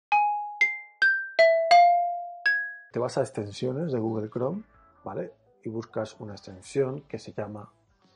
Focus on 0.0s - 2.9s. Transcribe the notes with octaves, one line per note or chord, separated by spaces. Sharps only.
G#5
C7
G6
E5
F5
G#6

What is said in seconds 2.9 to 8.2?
te vas a extensiones de Google Chrome, ¿vale? y buscas una extensión que se llama